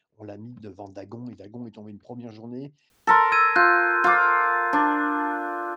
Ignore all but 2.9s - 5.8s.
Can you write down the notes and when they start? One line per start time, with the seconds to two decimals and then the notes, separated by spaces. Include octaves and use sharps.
3.07 A4 A#4 C6
3.32 E6 G#6 D#7
3.56 F4 F#6 G6
4.04 F4 D6
4.73 D4